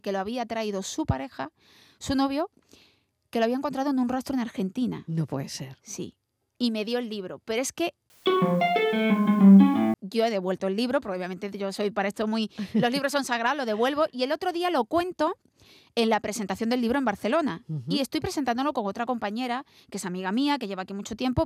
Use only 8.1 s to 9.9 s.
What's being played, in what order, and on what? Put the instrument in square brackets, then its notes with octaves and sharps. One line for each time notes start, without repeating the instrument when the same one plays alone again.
[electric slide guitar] F#4
F3
F5
A4
A3
G#3
G#3
G3
C#4
A2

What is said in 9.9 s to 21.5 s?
yo he devuelto el libro, porque obviamente yo soy para esto muy... Los libros son sagrados, lo devuelvo y el otro día lo cuento en la presentación del libro en Barcelona. Y estoy presentándolo con otra compañera, que es amiga mía, que lleva aquí mucho tiempo,